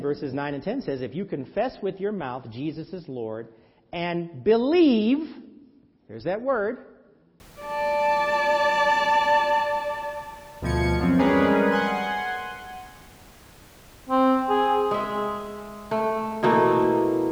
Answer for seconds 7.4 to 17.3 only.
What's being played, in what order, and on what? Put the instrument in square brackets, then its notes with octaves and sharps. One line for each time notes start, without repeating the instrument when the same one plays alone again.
[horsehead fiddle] D5 A5
[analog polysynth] D2 B2 F3 G#6 C#7
F#2 F3 C4
G3 G#3 C#4 G#4 A#4 B4
F#5 G#5 C6
[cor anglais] C4
G#4
[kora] G#3 E5
A3
B2 E3 A3 A#3